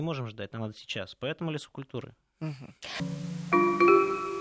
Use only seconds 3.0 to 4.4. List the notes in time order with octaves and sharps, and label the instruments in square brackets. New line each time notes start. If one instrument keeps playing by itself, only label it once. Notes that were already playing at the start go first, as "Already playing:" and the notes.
Already playing: [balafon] D3 F3 C#4
G3 D4 F4
F4
G4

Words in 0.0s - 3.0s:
не можем ждать, нам надо сейчас. Поэтому лесокультуры. Угу.